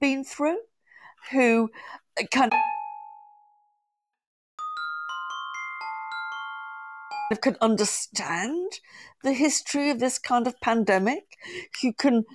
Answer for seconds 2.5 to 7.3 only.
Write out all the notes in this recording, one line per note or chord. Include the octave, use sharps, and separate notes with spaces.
G#5 A5
D#6
F6
C6
C#6
C7
A5
F6
C#6
G#5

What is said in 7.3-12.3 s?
of can understand the history of this kind of pandemic, who can